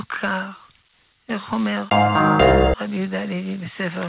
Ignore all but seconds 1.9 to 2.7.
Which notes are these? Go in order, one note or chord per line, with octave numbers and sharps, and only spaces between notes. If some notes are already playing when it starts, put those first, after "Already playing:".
G#2 F5
D#3 F#3
C2 F5